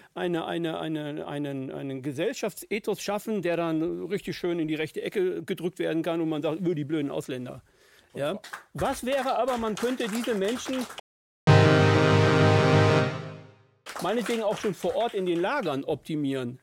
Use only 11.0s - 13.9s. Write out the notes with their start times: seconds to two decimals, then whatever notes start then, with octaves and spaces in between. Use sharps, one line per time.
11.47 G#2 C3 D#3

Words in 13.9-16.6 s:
meinetwegen auch schon vor Ort in den Lagern optimieren.